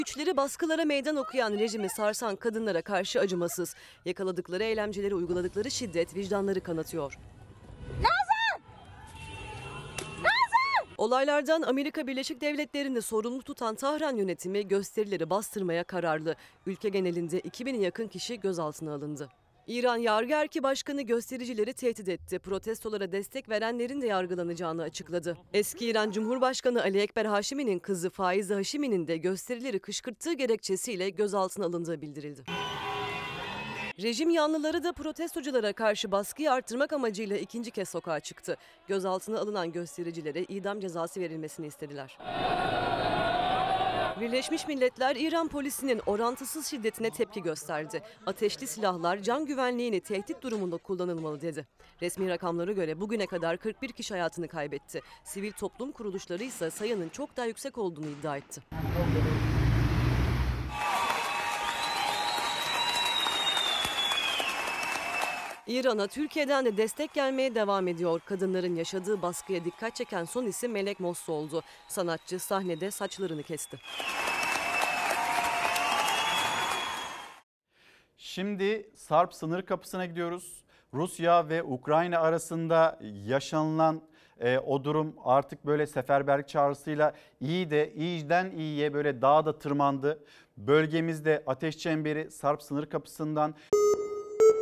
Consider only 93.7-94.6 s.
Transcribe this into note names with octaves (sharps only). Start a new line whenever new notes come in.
G#4
A4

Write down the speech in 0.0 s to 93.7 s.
güçleri baskılara meydan okuyan rejimi sarsan kadınlara karşı acımasız. Yakaladıkları eylemcileri uyguladıkları şiddet vicdanları kanatıyor. Olaylardan Amerika Birleşik Devletleri'ni sorumlu tutan Tahran yönetimi gösterileri bastırmaya kararlı. Ülke genelinde 2000'e yakın kişi gözaltına alındı. İran Yargı Erki Başkanı göstericileri tehdit etti. Protestolara destek verenlerin de yargılanacağını açıkladı. Eski İran Cumhurbaşkanı Ali Ekber Haşimi'nin kızı Faize Haşimi'nin de gösterileri kışkırttığı gerekçesiyle gözaltına alındığı bildirildi. Rejim yanlıları da protestoculara karşı baskıyı arttırmak amacıyla ikinci kez sokağa çıktı. Gözaltına alınan göstericilere idam cezası verilmesini istediler. Birleşmiş Milletler İran polisinin orantısız şiddetine tepki gösterdi. Ateşli silahlar can güvenliğini tehdit durumunda kullanılmalı dedi. Resmi rakamlara göre bugüne kadar 41 kişi hayatını kaybetti. Sivil toplum kuruluşları ise sayının çok daha yüksek olduğunu iddia etti. İran'a Türkiye'den de destek gelmeye devam ediyor. Kadınların yaşadığı baskıya dikkat çeken son isim Melek Mosso oldu. Sanatçı sahnede saçlarını kesti. Şimdi Sarp sınır kapısına gidiyoruz. Rusya ve Ukrayna arasında yaşanılan e, o durum artık böyle seferberlik çağrısıyla iyi de iyiden iyiye böyle daha da tırmandı. Bölgemizde ateş çemberi Sarp sınır kapısından